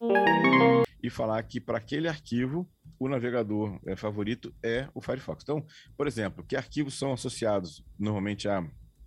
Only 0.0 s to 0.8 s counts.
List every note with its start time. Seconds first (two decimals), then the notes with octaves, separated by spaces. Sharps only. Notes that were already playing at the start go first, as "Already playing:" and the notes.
Already playing: A#3
0.10 G3
0.15 G#5
0.26 E3 A#5
0.44 C3 C#6
0.53 C6
0.60 A#3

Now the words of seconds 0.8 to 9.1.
e falar que para aquele arquivo o navegador é, favorito é o Firefox. Então, por exemplo, que arquivos são associados normalmente a